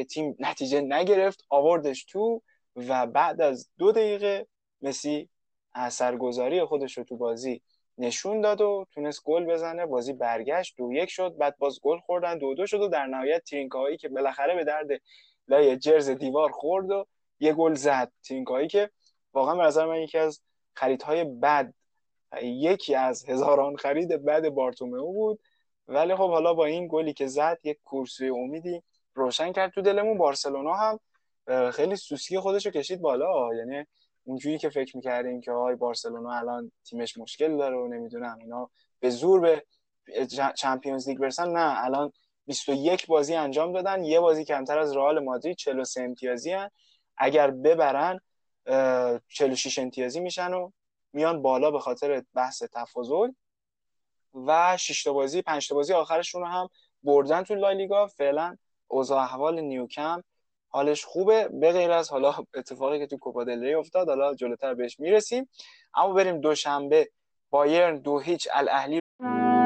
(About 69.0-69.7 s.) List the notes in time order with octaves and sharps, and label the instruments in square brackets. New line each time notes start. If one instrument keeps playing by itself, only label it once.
[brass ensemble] A1 A2 E3 G3 B3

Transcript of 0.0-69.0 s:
تیم نتیجه نگرفت آوردش تو و بعد از دو دقیقه مسی اثرگذاری خودش رو تو بازی نشون داد و تونست گل بزنه. بازی برگشت دو یک شد. بعد باز گل خوردن دو دو شد و در نهایت ترینکایی که بالاخره به درد لای جرز دیوار خورد و یه گل زد. ترینکایی که واقعا به نظر من یکی از خریدهای بد یکی از هزاران خرید بد بارتومئو بود. ولی خب حالا با این گلی که زد یک کورسوی امیدی روشن کرد تو دلمون. بارسلونا هم خیلی سوسی خودش رو کشید بالا. یعنی اونجوری که فکر می‌کردیم که آی بارسلونا الان تیمش مشکل داره و نمی‌دونم اینا به زور به چمپیونز لیگ برسن. نه الان 21 بازی انجام دادن. یه بازی کمتر از رئال مادرید 43 امتیازی هن. اگر ببرن 46 امتیازی میشن و میان بالا به خاطر بحث تفاضل. و 6 تا بازی 5 تا بازی آخرشون رو هم بردن تو لالیگا فعلا اوضاع احوال نیوکم حالش خوبه. به غیر از حالا اتفاقی که تو کوپا دل افتاد حالا جلوتر بهش می‌رسیم. اما بریم دوشنبه. بایرن دو هیچ الاهلی